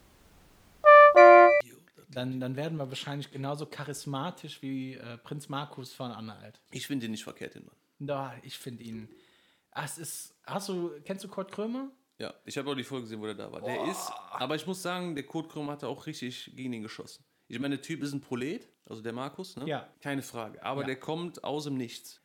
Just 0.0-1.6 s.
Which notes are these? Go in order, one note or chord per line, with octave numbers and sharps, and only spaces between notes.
D5
F4 D5 B6 D7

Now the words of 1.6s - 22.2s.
Dann, dann werden wir wahrscheinlich genauso charismatisch wie äh, Prinz Markus von Anhalt. Ich finde den nicht verkehrt, den Mann. Da, ich finde ihn. Ah, es ist. Hast du, kennst du Kurt Krömer? Ja, ich habe auch die Folge gesehen, wo der da war. Der ist, aber ich muss sagen, der Kurt Krömer hatte auch richtig gegen ihn geschossen. Ich meine, der Typ ist ein Prolet, also der Markus, ne? Ja. Keine Frage. Aber Ja. der kommt aus dem Nichts.